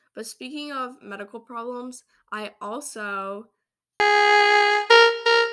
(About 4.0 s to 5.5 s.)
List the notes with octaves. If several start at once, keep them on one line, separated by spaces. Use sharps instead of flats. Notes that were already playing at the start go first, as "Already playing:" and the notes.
Already playing: G#4
A#4
A#4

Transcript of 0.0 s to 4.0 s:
But speaking of medical problems, I also